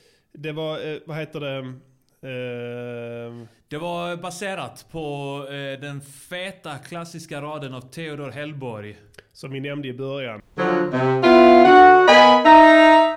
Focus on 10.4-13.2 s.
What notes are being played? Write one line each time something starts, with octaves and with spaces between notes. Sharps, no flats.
D3 F3 F#3
C3
B3 E4 F4
D3 F#4 F#5
B3 A#4 D#5 G#5 B5
D#4 E5 A#5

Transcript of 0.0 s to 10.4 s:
det var, eh, vad heter det? Ehm, Det var baserat på eh, den feta klassiska raden av Theodor Hellborg. som vi nämnde i början.